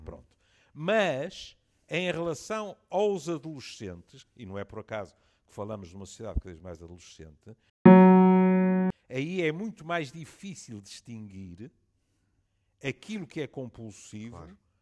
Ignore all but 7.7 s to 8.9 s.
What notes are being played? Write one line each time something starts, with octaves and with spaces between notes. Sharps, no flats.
F#3